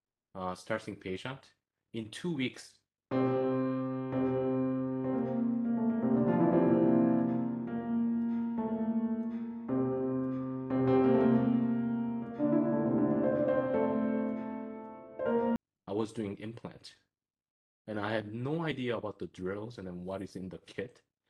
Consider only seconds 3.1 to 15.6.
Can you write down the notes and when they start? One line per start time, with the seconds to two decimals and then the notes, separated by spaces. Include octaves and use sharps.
3.11 C3 C4
4.12 C3 C4
5.04 C4
5.13 A#3
5.65 A#3
5.77 A3
5.90 A#3
6.03 C3 C4
6.15 D3 D4
6.28 F3 F4
6.40 E3 E4
6.52 C3 C4
6.66 A#3
7.67 A#3
8.58 A3
8.68 A#3
9.68 C3 C4
10.70 C3 C4
10.87 C3 C4
11.04 A#3
11.14 A3
11.21 A#3
12.22 A#3
12.38 D3 D4
12.52 E4
12.56 D3 D4
12.72 A3
12.85 C3 C4
12.98 D3 D4
13.11 D3 D4
13.23 C4 C5
13.36 D4 D5
13.48 C4 C5
13.74 A3 A4
15.19 C5
15.26 A#3 A#4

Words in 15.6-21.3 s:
I was doing implant. And I had no idea about the drills and then what is in the kit.